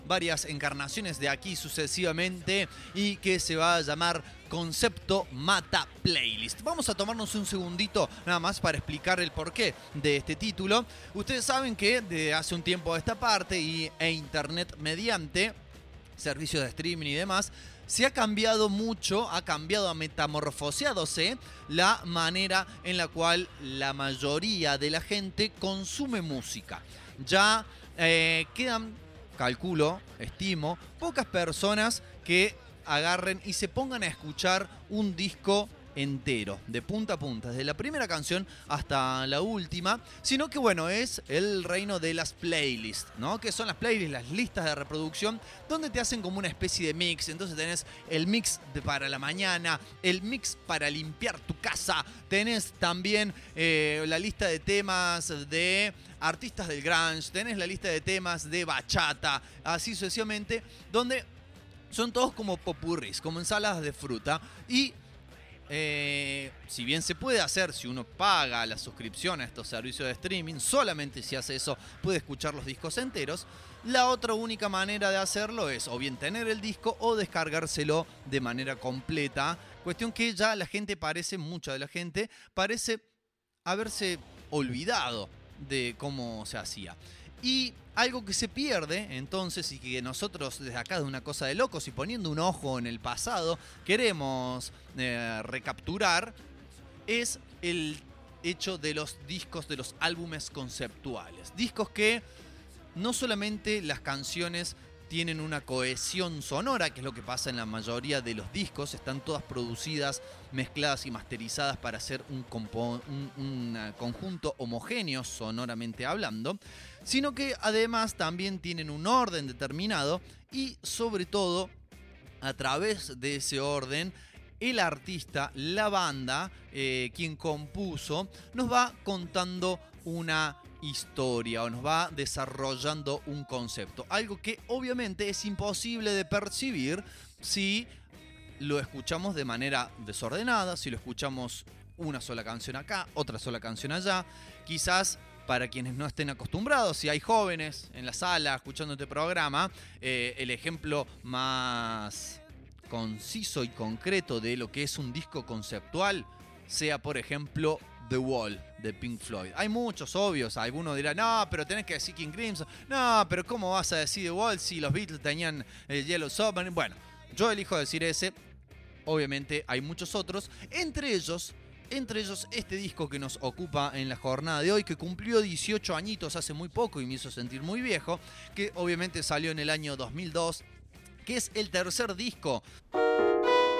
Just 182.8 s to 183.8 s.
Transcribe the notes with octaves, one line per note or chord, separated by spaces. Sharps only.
D#4 F#4 A#4
F4 G#4
B4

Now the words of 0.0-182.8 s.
varias encarnaciones de aquí sucesivamente y que se va a llamar Concepto Mata Playlist. Vamos a tomarnos un segundito nada más para explicar el porqué de este título. Ustedes saben que de hace un tiempo a esta parte y, e internet mediante servicios de streaming y demás, se ha cambiado mucho, ha cambiado, ha metamorfoseadose la manera en la cual la mayoría de la gente consume música. Ya eh, quedan, calculo, estimo, pocas personas que agarren y se pongan a escuchar un disco entero, de punta a punta, desde la primera canción hasta la última, sino que bueno, es el reino de las playlists, ¿no? Que son las playlists, las listas de reproducción, donde te hacen como una especie de mix, entonces tenés el mix de para la mañana, el mix para limpiar tu casa, tenés también eh, la lista de temas de artistas del grunge, tenés la lista de temas de bachata, así sucesivamente, donde son todos como popurris, como ensaladas de fruta y eh, si bien se puede hacer si uno paga la suscripción a estos servicios de streaming, solamente si hace eso puede escuchar los discos enteros. La otra única manera de hacerlo es o bien tener el disco o descargárselo de manera completa. Cuestión que ya la gente parece, mucha de la gente, parece haberse olvidado de cómo se hacía. Y algo que se pierde, entonces, y que nosotros desde acá de una cosa de locos y poniendo un ojo en el pasado, queremos eh, recapturar, es el hecho de los discos, de los álbumes conceptuales. Discos que no solamente las canciones tienen una cohesión sonora, que es lo que pasa en la mayoría de los discos, están todas producidas, mezcladas y masterizadas para hacer un, un- eh, conjunto homogéneo sonoramente hablando, sino que además también tienen un orden determinado y sobre todo a través de ese orden, el artista, la banda, eh, quien compuso, nos va contando una historia o nos va desarrollando un concepto. Algo que obviamente es imposible de percibir si lo escuchamos de manera desordenada, si lo escuchamos una sola canción acá, otra sola canción allá, quizás para quienes no estén acostumbrados, si hay jóvenes en la sala escuchando este programa, eh, el ejemplo más conciso y concreto de lo que es un disco conceptual sea, por ejemplo, The Wall de Pink Floyd. Hay muchos obvios, algunos dirán, no, pero tenés que decir King Crimson, no, pero ¿cómo vas a decir The Wall si los Beatles tenían el Yellow Submarine? Bueno, yo elijo decir ese, obviamente hay muchos otros, entre ellos... Entre ellos este disco que nos ocupa en la jornada de hoy, que cumplió 18 añitos hace muy poco y me hizo sentir muy viejo, que obviamente salió en el año 2002, que es el tercer disco